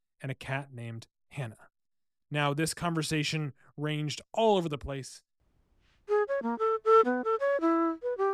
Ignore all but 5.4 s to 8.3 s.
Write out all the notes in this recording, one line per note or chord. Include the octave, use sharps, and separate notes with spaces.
G#4
C#5
A#3
A4
A4
B3
A4
C#5
E4
B4
G4